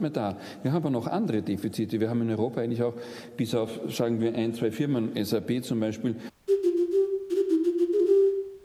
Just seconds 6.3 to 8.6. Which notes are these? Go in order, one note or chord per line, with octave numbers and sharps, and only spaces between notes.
G4
F4
F4
G4
F4
G4
E4
F4
F4
G#4
F4
G4